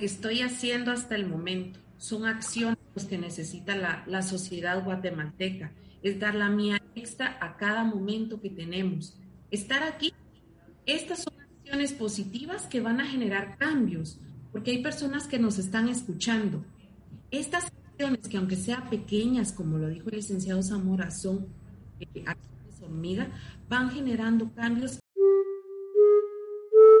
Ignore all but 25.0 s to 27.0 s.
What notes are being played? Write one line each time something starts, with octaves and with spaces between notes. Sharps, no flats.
G4
G#4
A4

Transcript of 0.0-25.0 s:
estoy haciendo hasta el momento son acciones que necesita la, la sociedad guatemalteca, es dar la mía extra a cada momento que tenemos. Estar aquí, estas son positivas que van a generar cambios, porque hay personas que nos están escuchando. Estas acciones, que aunque sean pequeñas, como lo dijo el licenciado Zamora, son eh, acciones hormiga, van generando cambios